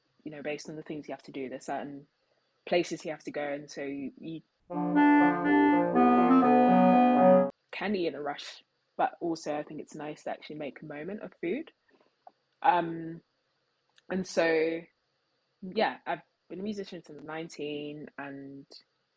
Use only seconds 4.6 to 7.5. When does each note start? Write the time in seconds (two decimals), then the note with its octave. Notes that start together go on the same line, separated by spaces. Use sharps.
4.70 D3 F3
4.94 D2 D4
5.18 D3 F3
5.43 C2 D4
5.67 A#2 F3
5.91 C2 B3
6.16 A#2 F3
6.28 C4
6.41 D2 B3
6.65 C#3 F#3
6.90 D2
7.15 C#3 F#3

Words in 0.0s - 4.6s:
you know, based on the things you have to do, there's certain places you have to go and so you, you